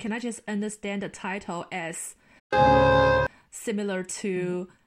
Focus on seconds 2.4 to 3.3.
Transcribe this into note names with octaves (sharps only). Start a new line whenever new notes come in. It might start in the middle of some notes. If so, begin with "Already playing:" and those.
D2 A2 C#3 G#4 C5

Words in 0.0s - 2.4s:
can I just understand the title as